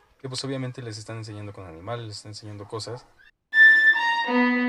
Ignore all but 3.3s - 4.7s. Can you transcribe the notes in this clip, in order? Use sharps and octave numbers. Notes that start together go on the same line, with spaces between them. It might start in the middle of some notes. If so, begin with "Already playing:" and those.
A6
A#5
B3